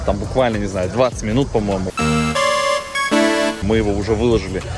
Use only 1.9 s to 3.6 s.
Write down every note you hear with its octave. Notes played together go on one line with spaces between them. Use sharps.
D#2 A#3 E6
C#5 D5 C6
C#6 G#6
A3 D4 E4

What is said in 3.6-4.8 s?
Мы его уже выложили